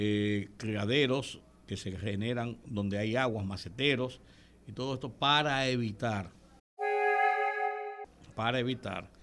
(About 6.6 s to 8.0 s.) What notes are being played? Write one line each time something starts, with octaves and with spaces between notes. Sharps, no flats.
G#4 C#5 F#5 G5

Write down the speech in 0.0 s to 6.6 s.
criaderos que se generan, donde hay aguas, maceteros, y todo esto para evitar,